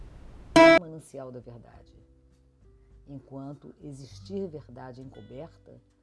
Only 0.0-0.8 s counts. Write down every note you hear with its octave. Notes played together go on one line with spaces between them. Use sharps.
E4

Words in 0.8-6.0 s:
manancial da verdade. Enquanto existir verdade encoberta,